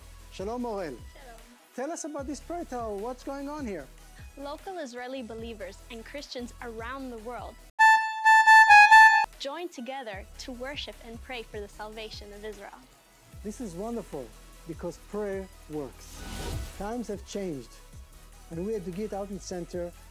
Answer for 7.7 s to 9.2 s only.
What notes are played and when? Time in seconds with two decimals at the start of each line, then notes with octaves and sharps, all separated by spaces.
7.80 A5
8.25 A5
8.47 A5
8.69 G#5
8.91 A5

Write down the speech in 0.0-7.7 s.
Shalom Morel. Tell us about this prayer tower. What's going on here? Local Israeli believers and Christians around the world